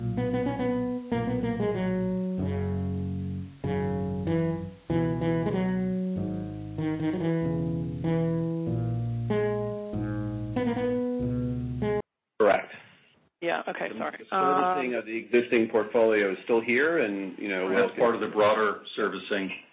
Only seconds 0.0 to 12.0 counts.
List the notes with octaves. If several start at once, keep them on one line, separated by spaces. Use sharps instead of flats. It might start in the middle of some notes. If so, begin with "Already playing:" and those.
Already playing: B1 A#2
B3
B3
C#4
B3
B1 A#2 A#3
B3
A#3
G#3
F#3
F#1 F#2 C#3
G#1 F#2 C#3
E3
C#2 B2 E3
E3
G#3
F#3
G#1 G#2
D#3
D#3
F#3
E3
E1 E2 C#3
E3
A#1 A#2
G#3
A#1 G#2
B3
A#3
B3
C#2 B2
G#3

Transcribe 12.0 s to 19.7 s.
Correct. Yeah. Okay. Sorry. The servicing of the existing portfolio is still here. And you know. that's part of the broader servicing